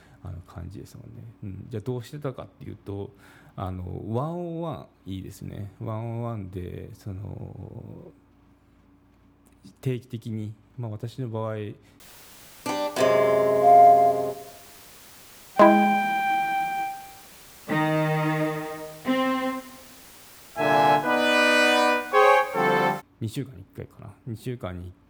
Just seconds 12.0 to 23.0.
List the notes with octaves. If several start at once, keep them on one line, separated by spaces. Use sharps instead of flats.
G3 D4
F#2 C3 G#3
F5
G#3 E4 G5
D#3
C4
C2 A#2 D3 E5 G#5
B3 D#4 B4 D5
G#4 C5 C#5 G5
D3 F3 G3 C4 F#4 A4